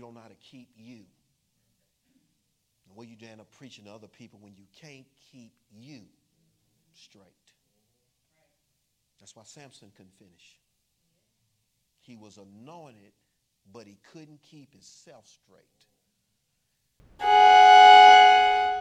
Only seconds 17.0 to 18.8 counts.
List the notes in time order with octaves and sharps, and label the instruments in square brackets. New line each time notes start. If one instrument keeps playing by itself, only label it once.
[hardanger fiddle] G#4 F#5